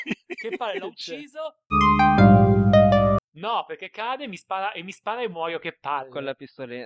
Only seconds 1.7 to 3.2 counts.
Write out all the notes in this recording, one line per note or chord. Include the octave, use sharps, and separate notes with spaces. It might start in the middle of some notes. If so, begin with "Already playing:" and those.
Already playing: D2 D3 G#3 D6 D#6
C6
G5
A#1 G#2 G3 F5
D#5
D5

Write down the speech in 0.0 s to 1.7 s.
Che palle, l'ho ucciso?